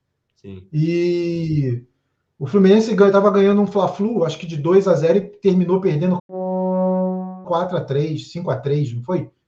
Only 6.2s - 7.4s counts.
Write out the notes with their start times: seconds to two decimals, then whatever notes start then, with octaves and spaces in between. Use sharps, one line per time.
6.31 F#3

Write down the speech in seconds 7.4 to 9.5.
4 a 3 5 a 3 não foi?